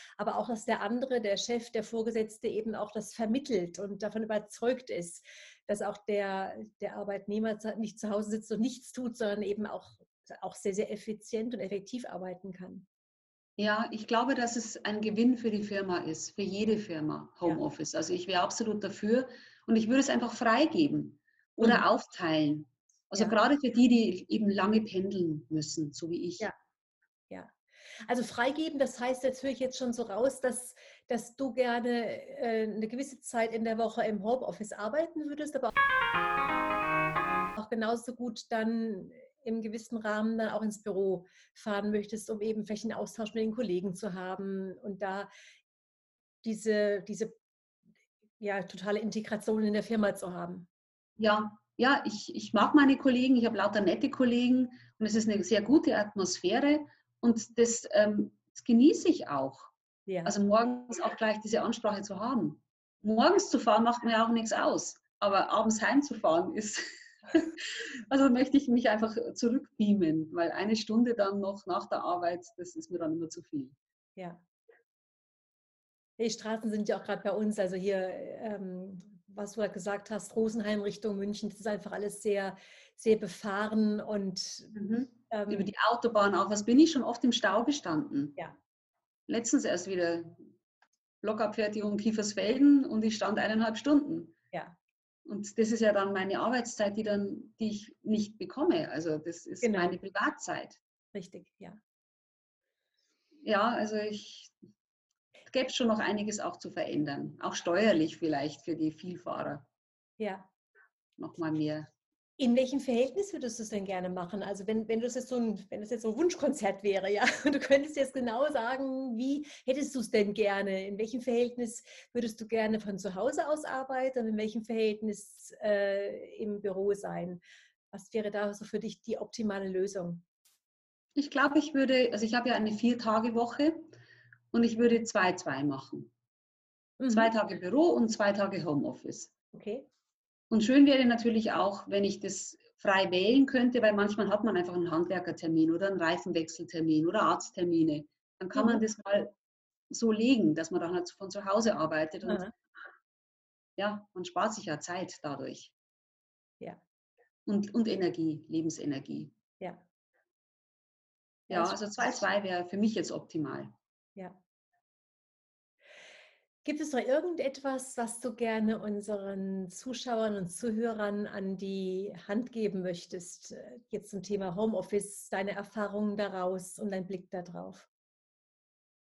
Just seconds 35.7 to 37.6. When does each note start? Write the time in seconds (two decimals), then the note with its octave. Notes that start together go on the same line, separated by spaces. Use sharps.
35.77 C#5
35.90 C5
36.01 A#4
36.14 F3 F4 G#4
36.37 C#4
36.48 G#3 C4 D#4
36.70 G#4
36.82 D#3 D#4 F#4
37.16 F#3 C#4 F4 G#4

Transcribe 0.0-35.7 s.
aber auch, dass der andere, der Chef, der Vorgesetzte eben auch das vermittelt und davon überzeugt ist, dass auch der, der Arbeitnehmer nicht zu Hause sitzt und nichts tut, sondern eben auch, auch sehr, sehr effizient und effektiv arbeiten kann. Ja, ich glaube, dass es ein Gewinn für die Firma ist, für jede Firma, Homeoffice. Ja. Also ich wäre absolut dafür und ich würde es einfach freigeben oder mhm. aufteilen. Also ja. gerade für die, die eben lange pendeln müssen, so wie ich. Ja, ja. Also freigeben, das heißt, jetzt höre ich jetzt schon so raus, dass, dass du gerne äh, eine gewisse Zeit in der Woche im Homeoffice arbeiten würdest, aber